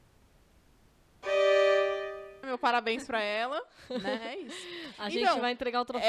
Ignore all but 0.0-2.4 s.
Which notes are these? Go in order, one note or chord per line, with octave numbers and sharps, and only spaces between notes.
G4 D5 D#5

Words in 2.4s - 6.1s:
Meu parabéns pra ela. Né? É isso. A Então, gente vai entregar o troféu.